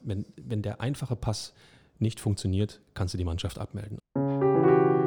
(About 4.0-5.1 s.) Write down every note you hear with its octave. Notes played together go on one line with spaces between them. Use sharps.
C#3
G4
E3
F#4
G4